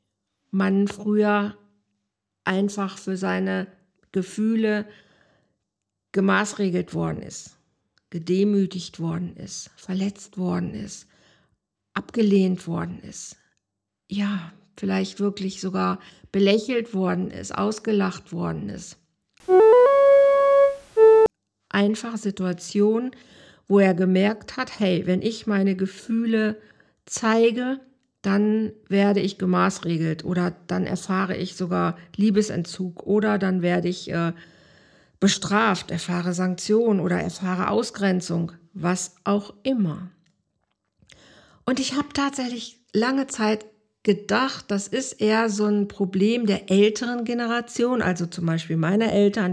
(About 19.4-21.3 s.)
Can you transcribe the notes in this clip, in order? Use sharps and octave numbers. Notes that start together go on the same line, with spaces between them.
F#4
A4
B4
C#5
A4